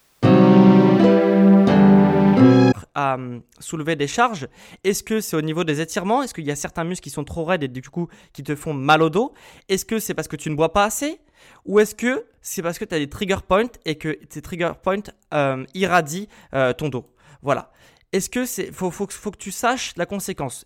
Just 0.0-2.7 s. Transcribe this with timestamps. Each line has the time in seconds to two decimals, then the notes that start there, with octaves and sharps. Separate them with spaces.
0.23 C3 D#3 F#3 G3
0.99 E4 B4
1.67 E2 D3
2.37 B2 C4 G#5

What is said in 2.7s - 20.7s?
à hum, soulever des charges. Est-ce que c'est au niveau des étirements? Est-ce qu'il y a certains muscles qui sont trop raides et du coup qui te font mal au dos? Est-ce que c'est parce que tu ne bois pas assez? Ou est-ce que c'est parce que tu as des trigger points et que ces trigger points euh, irradient euh, ton dos? Voilà. Est-ce que c'est faut, faut, faut, que tu saches la conséquence.